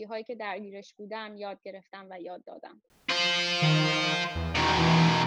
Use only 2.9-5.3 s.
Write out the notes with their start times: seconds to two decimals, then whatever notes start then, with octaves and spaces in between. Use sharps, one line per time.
3.10 F4 C5
3.62 D#3
4.35 E2
4.55 B2 D#3
4.77 E3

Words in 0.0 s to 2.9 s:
هایی که درگیرش بودم یاد گرفتم و یاد دادم.